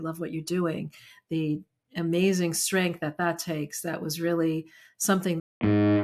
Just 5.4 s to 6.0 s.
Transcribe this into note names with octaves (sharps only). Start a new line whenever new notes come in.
G#2